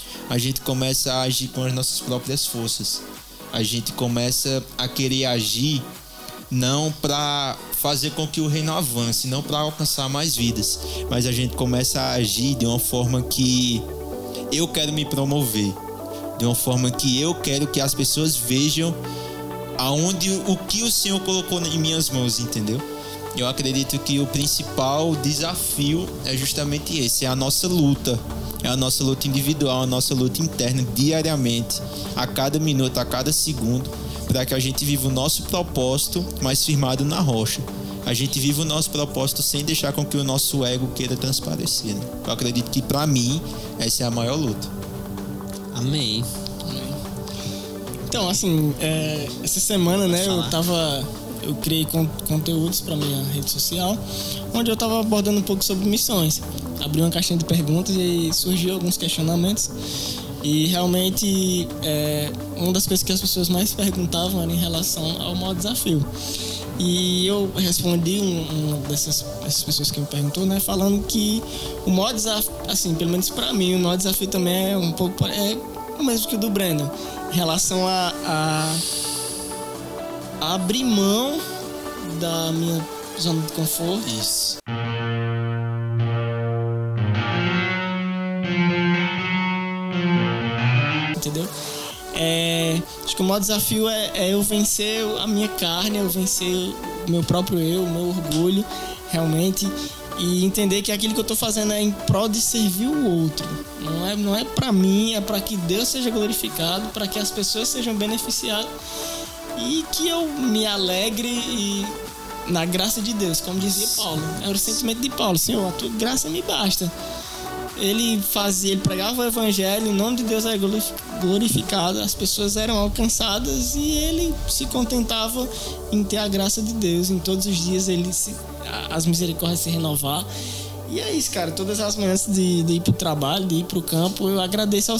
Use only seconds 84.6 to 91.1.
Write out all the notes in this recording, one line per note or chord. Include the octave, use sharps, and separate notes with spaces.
A#2
A#2
A#2
G#2
A#2
F3
F#3
F3
F3
F#3
F#3
F3
A#2
A#2
B2
D3
D#3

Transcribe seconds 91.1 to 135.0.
entendeu? É, acho que o maior desafio é, é eu vencer a minha carne, eu vencer o meu próprio eu, o meu orgulho, realmente, e entender que aquilo que eu tô fazendo é em prol de servir o outro. Não é, não é para mim, é para que Deus seja glorificado, para que as pessoas sejam beneficiadas e que eu me alegre e na graça de Deus, como dizia Paulo. Era o sentimento de Paulo, Senhor, a tua graça me basta ele fazia, ele pregava o evangelho, o nome de Deus era glorifi- glorificado, as pessoas eram alcançadas e ele se contentava em ter a graça de Deus. Em todos os dias ele se, as misericórdias se renovar. E é isso, cara. Todas as manhãs de, de ir pro trabalho, de ir pro campo, eu agradeço ao